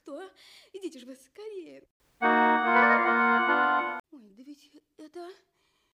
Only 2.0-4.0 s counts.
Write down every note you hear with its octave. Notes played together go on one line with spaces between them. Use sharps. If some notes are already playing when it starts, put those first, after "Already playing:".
A#3 D#4 F#4 F#5
A#3 F4
B4
D5
D#5
F5
A#3 F4 F#5
B3 D4 F4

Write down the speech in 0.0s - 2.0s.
Кто? а? Идите же вы скорее.